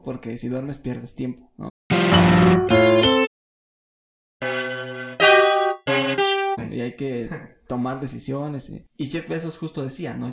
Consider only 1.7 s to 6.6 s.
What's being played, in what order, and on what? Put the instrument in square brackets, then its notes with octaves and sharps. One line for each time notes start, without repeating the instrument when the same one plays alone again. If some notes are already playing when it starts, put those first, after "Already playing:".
[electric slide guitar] F3 G3 F4
[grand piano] A#1 G2 F#7
[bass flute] F#4
[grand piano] A2 [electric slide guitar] F4 [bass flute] C#5
[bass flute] C4 [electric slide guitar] A4 [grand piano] G7
[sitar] B2
F#4 G4 D#5
C3
G4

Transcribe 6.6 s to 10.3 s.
Sí. Y hay que tomar decisiones. Y, y Jeff Bezos justo decía, ¿no?